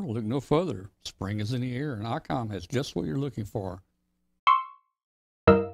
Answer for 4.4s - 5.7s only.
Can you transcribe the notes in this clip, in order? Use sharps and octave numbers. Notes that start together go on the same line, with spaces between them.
C6 C#6 E6
G2 E4 A#4 D#5 F5 E6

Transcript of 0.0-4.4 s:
Look no further. Spring is in the air, and ICOM has just what you're looking for.